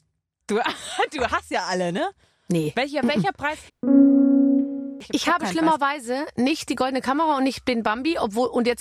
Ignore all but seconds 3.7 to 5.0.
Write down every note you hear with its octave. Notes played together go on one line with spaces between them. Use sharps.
B3 C#4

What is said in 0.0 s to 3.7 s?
Du, du hast ja alle, ne? Nee. Welcher, welcher Preis?